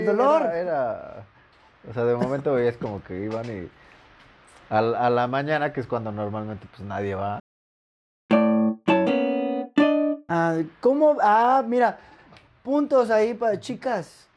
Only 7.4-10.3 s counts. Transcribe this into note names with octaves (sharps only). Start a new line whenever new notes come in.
A2 D5
F#2 E4 C#5 A5
A#3 B3 C#4
D4 D5 D#5